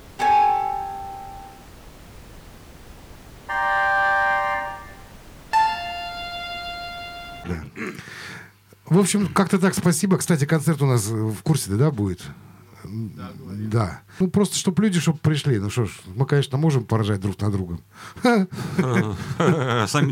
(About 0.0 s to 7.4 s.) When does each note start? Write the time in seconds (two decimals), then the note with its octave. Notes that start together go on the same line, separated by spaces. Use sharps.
0.19 G4 A4 C#5 G#5
3.49 D5 G5 A#5 C6
5.53 F5 A5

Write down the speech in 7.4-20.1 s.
да. В общем, как-то так, спасибо. Кстати, концерт у нас в курсе, да, будет? Да. Ну, просто, чтобы люди, чтобы пришли. Ну что ж, мы, конечно, можем поражать друг на другом. Сами